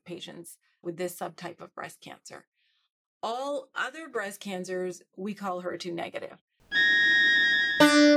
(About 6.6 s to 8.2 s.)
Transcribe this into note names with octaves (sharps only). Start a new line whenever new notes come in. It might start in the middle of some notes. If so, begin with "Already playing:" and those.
G#6 A#6
D4